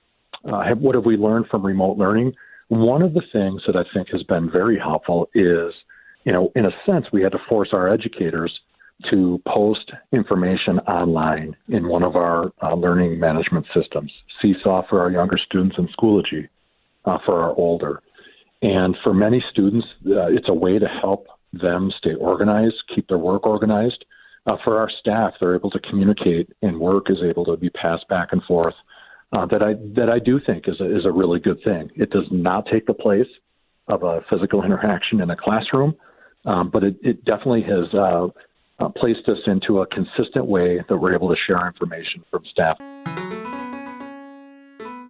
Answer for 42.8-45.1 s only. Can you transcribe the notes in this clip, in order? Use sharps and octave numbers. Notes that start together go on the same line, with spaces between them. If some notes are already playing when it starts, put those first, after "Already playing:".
Already playing: C#4
E3
F#3
A3
B3
C#4
B3
C#4
B3
C#4
A3
B3